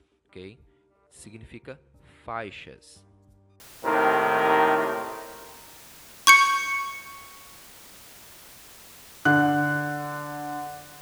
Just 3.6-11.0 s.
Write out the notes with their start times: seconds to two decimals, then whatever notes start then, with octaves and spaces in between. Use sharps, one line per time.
3.84 D#2 A2 C3 D#3 A#4
6.27 C#6 G6 C#7
9.25 D3 F#6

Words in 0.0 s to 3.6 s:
ok? Significa faixas.